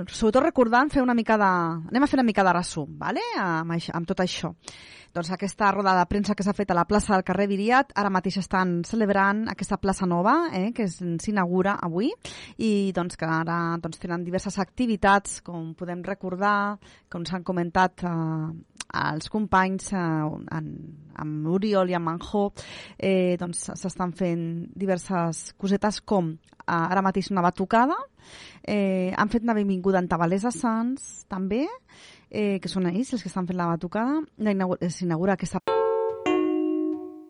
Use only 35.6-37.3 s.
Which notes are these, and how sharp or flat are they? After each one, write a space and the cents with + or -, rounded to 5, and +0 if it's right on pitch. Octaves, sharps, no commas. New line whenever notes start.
F#4 +40 A4 +25 C5 +45
D#4 +0 F#4 -30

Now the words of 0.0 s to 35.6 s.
sobretot recordant fer una mica de... Anem a fer una mica de resum, vale? amb, això, amb tot això. Doncs aquesta roda de premsa que s'ha fet a la plaça del carrer Viriat, ara mateix estan celebrant aquesta plaça nova, eh, que s'inaugura avui, i doncs que ara doncs, tenen diverses activitats, com podem recordar, com s'han comentat eh, els companys eh, en, amb Oriol i amb Manjó eh, doncs s'estan fent diverses cosetes com eh, ara mateix una batucada eh, han fet una benvinguda en Tabalers de Sants també eh, que són ells els que estan fent la batucada. S'inaugura aquesta